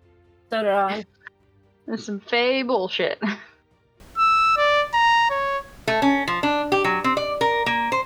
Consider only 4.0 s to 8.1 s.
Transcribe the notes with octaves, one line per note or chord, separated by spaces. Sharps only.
E6
D5
A#5
C#5
A3
C#4
F3
D4
G4
F#3
C4
D5
A#4
A#3
C5